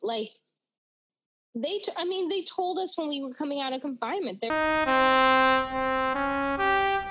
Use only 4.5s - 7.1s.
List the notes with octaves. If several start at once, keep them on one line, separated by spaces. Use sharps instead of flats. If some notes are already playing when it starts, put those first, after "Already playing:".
Already playing: D#4
C4
C4
C#4
G4